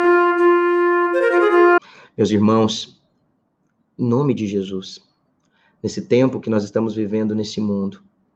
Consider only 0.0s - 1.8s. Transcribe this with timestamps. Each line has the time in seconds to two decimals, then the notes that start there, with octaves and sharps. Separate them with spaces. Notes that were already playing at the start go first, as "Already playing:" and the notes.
Already playing: F4
0.38 F4
1.13 C5
1.22 A#4
1.31 F4
1.41 G#4
1.51 F4